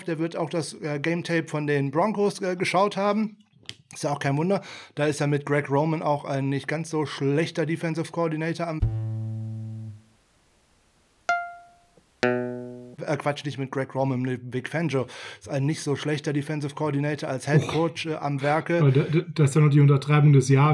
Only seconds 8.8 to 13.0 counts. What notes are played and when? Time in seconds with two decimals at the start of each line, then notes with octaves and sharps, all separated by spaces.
8.82 A2
11.29 F5
12.23 B2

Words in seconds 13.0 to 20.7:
äh, Quatsch, nicht mit Greg Roman, mit Vic Fangio. Ist ein nicht so schlechter Defensive Coordinator als Head Coach äh, am Werke. Das ist ja noch die Untertreibung des Jahres.